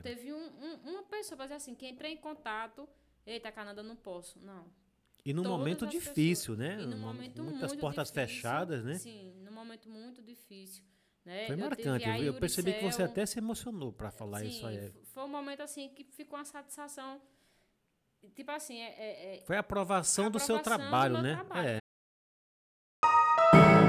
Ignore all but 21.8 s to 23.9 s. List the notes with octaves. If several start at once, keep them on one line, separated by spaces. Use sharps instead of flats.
A#5 D#6
E5 E6
A1 A2 C#3 E3 G3 C#7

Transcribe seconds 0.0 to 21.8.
teve um- um- uma pessoa dizer assim, que entrei em contato, eita, Canadá, não posso. Não. E num Todas momento difícil, pessoas- né? E num Uma- momento Muitas portas difícil, fechadas, né? Sim, num momento muito difícil. Né? Foi marcante. Eu, eu percebi que você até se emocionou para falar sim, isso aí. Foi um momento assim que ficou uma satisfação. Tipo assim, é, é- é Foi a aprovação, a do seu aprovação trabalho, do né? trabalho, é.